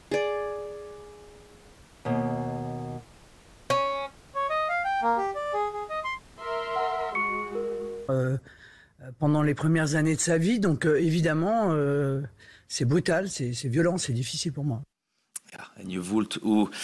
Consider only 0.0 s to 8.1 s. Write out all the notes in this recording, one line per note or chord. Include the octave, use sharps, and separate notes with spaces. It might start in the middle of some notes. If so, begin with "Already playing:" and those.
G#4 D5
D#2 B2
C#4
C#5
D#5
F5
G5
A#3
G4
D5
G#4
G#4
D#5
C6
A#4 E5 C6
F#5
G#3 F#4 C#6 C#7
A#4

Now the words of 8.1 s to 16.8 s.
euh, pendant les premières années de sa vie. Donc euh, évidemment, euh, c'est brutal, c'est violent, c'est difficile pour moi. Ja, en je voelt hoe